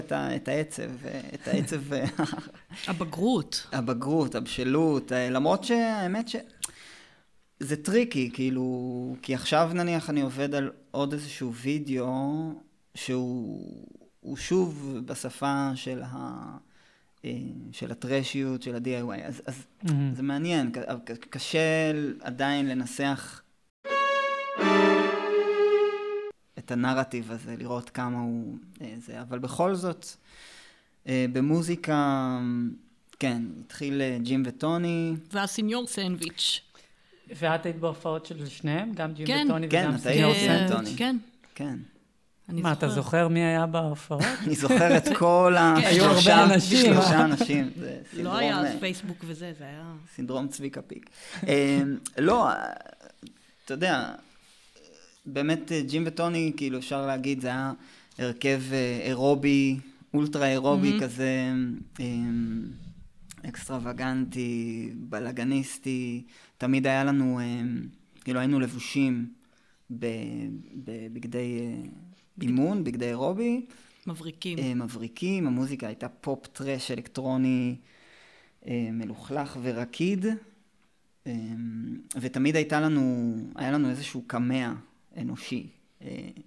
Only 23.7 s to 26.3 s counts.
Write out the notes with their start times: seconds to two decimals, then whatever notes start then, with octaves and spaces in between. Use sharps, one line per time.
23.89 C#5
24.57 G3 G#3 D#4 D5 E5 A5
25.09 G#4